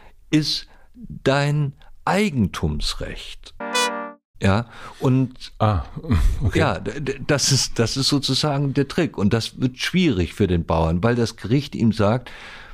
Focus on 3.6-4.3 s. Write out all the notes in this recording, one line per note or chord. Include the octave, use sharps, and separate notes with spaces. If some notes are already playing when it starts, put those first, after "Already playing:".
Already playing: G3 A#3 D4
B4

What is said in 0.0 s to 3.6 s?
ist dein Eigentumsrecht.